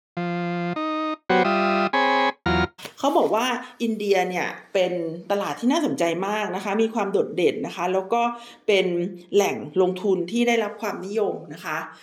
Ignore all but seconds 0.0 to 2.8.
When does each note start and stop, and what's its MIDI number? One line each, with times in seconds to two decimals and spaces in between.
0.17 0.73 53
0.76 1.14 63
1.30 1.43 54
1.30 1.43 59
1.30 1.43 66
1.30 1.43 67
1.30 1.43 72
1.30 1.43 73
1.45 1.87 55
1.45 1.87 65
1.45 1.87 76
1.45 1.87 87
1.93 2.30 60
1.93 2.30 68
1.93 2.30 73
1.93 2.30 80
1.93 2.30 83
2.46 2.64 40
2.46 2.64 54
2.46 2.64 65
2.46 2.64 82
2.46 2.64 89